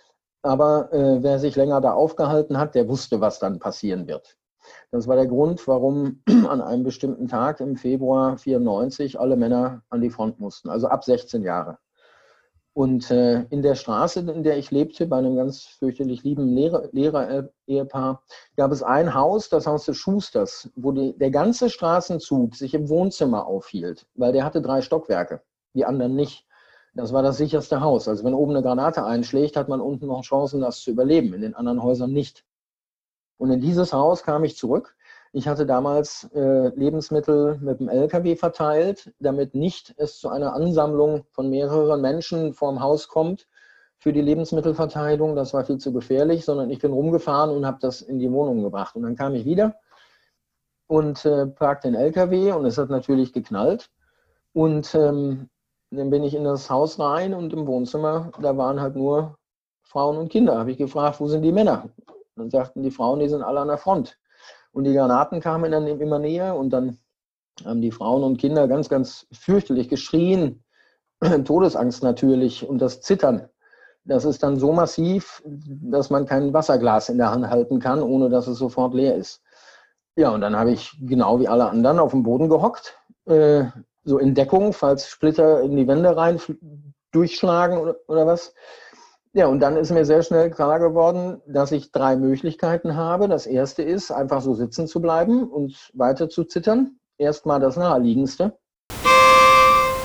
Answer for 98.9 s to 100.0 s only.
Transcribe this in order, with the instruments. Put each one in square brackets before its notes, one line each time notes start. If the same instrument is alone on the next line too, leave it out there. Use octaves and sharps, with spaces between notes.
[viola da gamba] C5 [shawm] D6